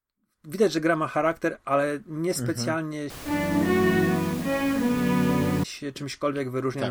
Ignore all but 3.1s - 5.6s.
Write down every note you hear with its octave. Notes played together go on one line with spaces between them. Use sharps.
F#2 E3 A3 D4
F#4
B3
C#4
F#2 D3 F#3 B3